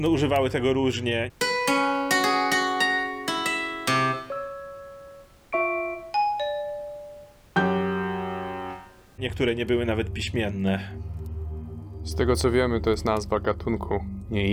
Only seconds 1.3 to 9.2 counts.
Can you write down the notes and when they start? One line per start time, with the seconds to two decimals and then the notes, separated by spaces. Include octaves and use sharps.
1.41 B4
1.67 C#4
2.11 F#4
2.24 G#4
2.52 F#4
2.80 A#5
3.28 E4
3.46 E5
3.87 C3
4.30 C#5 E6
5.53 F4 E5 C#6 D7
6.14 G#5
6.40 D5
7.56 F#2 G4 G6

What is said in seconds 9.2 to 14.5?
niektóre nie były nawet piśmienne. Z tego co wiemy, to jest nazwa gatunku, nie